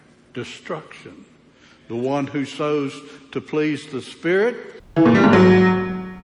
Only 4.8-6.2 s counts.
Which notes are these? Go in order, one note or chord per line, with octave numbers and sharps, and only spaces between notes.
E3
A#2
G3
G#2
F#3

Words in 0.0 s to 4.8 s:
destruction. The one who sows to please the Spirit